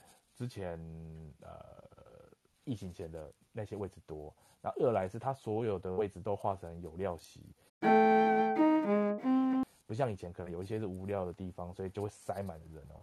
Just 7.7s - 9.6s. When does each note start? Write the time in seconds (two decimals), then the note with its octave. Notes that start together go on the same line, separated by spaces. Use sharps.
7.83 A3 G5
8.57 D#4
8.88 G#3
9.21 C4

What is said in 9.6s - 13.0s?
不像以前可能有一些是无聊的地方，所以就会塞满人哦。